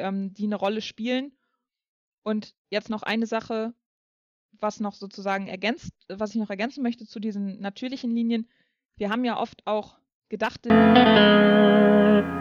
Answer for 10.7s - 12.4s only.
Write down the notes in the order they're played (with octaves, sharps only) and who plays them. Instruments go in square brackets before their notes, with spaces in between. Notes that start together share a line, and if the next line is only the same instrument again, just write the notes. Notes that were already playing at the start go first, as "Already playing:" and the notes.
Already playing: [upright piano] F2 C#3 B3 [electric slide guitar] A3
[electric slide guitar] B3
A3
G#3